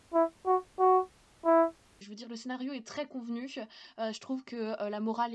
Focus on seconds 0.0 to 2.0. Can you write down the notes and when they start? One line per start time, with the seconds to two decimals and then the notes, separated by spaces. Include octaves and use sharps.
0.14 E4
0.46 F#4
0.79 F#4
1.45 E4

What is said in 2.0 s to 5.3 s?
Je veux dire, le scénario est très convenu. Euh, je trouve que euh, la morale